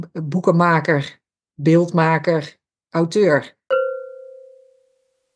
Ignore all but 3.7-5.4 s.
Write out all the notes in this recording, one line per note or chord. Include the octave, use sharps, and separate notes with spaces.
B4 C5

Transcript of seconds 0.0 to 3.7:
boekenmaker, beeldmaker, auteur.